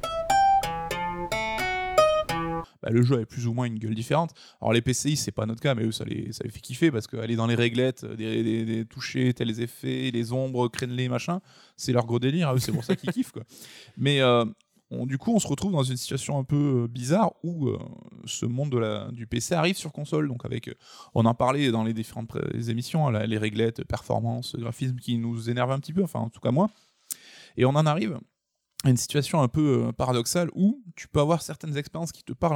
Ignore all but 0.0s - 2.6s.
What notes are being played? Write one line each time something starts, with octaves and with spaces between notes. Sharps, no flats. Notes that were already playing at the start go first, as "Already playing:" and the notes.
E5
G5
E3
F3
A3
F#4
D#5
E3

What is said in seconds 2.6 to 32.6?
bah, le jeu avait plus ou moins une gueule différente. Alors les PCI, c'est pas notre cas, mais eux, ça les, ça les fait kiffer parce qu'aller dans les réglettes, euh, des, toucher tels effets, les ombres, crénelés, machin, c'est leur gros délire, eux, c'est pour ça qu'ils kiffent. Mais euh, du coup, on se retrouve dans une situation un peu euh, bizarre où euh, ce monde du PC arrive sur console. Donc, avec, euh, on en parlait dans les différentes pré- émissions, les réglettes, performance, graphisme qui nous énervent un petit peu, enfin, en tout cas, moi. Et on en arrive à une situation un peu paradoxale où tu peux avoir certaines expériences qui te parlent